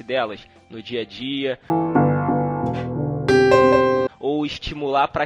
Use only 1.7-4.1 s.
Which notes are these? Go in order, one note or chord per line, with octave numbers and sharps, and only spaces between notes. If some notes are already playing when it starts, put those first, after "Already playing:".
Already playing: G1 E3 A4
G1
G1
E1
D3
C4 G4
C5
C4
C5